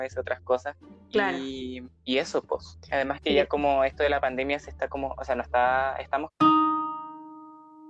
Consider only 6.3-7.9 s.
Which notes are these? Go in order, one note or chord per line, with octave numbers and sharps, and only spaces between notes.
D#4 D#6